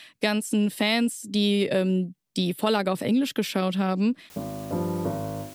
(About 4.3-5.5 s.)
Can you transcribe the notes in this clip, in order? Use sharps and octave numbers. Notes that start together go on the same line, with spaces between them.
G#1
G2 F3
G#1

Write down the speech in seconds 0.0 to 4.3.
ganzen Fans, die ähm, die Vorlage auf Englisch geschaut haben,